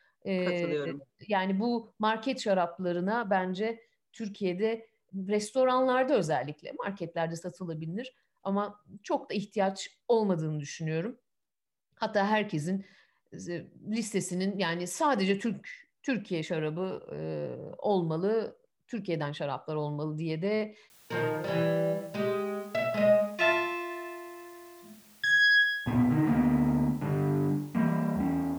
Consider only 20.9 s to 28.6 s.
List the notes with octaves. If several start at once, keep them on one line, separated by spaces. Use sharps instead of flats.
D#3 F3 A#4
E3 G3
G#3 G4
E5
G#3 D#5
F4 E5 A5
G#6
B1 F2 A#2 B3
D3 D#3
D2 A#3 B3
G2 D3
E3 F3 G3 A#3
E2 C#4